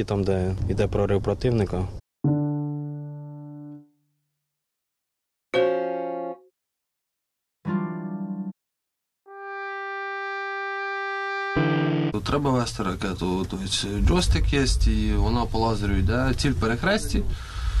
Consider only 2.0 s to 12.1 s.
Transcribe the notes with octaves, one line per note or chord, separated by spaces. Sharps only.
D3 D4
F3 C#4 F#4 C5
E3 F#3 G3 D4 F4
G4
D3 E3